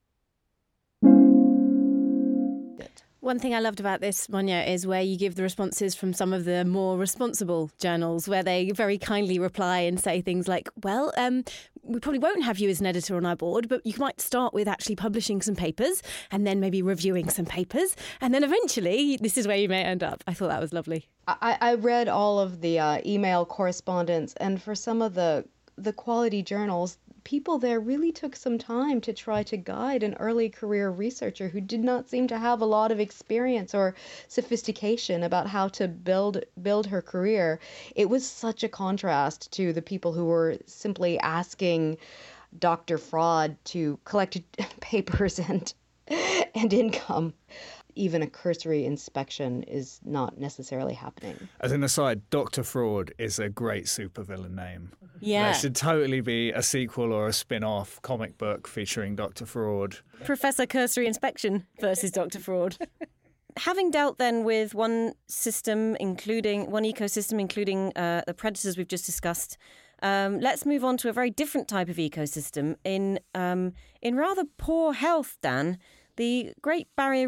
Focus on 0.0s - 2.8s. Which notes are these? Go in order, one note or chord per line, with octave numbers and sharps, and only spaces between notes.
G#3 B3 C#4 E4 C5 F5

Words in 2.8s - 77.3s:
it. One thing I loved about this, Monya, is where you give the responses from some of the more responsible journals, where they very kindly reply and say things like, Well, um, we probably won't have you as an editor on our board, but you might start with actually publishing some papers and then maybe reviewing some papers. And then eventually, this is where you may end up. I thought that was lovely. I, I read all of the uh, email correspondence, and for some of the the quality journals, people there really took some time to try to guide an early career researcher who did not seem to have a lot of experience or sophistication about how to build build her career. It was such a contrast to the people who were simply asking Dr. Fraud to collect papers and and income even a cursory inspection is not necessarily happening. As an aside, Doctor Fraud is a great supervillain name. Yeah. There should totally be a sequel or a spin off comic book featuring Doctor Fraud. Professor Cursory Inspection versus Doctor Fraud. Having dealt then with one system, including one ecosystem, including uh, the predators we've just discussed, um, let's move on to a very different type of ecosystem in um, in rather poor health. Dan, the Great Barrier